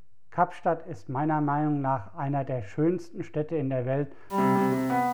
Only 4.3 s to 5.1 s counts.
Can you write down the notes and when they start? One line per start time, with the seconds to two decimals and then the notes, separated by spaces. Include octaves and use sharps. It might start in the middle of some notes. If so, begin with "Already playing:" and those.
Already playing: G3
4.38 C3
4.55 C3
4.72 C3
4.90 B3